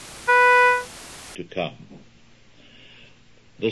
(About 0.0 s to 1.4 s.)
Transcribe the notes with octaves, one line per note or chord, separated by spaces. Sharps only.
B4